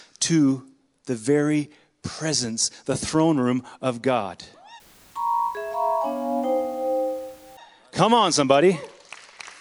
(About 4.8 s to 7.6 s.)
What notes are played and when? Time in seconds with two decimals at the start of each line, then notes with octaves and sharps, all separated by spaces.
5.16 A#5 B5 C#6
5.55 G#4 E5
5.71 E5 F5 A#5 B5 C#6
6.01 B3 D4 C#5 F5 G#5
6.43 D#4 C5 G5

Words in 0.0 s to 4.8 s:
to the very presence, the throne room of God.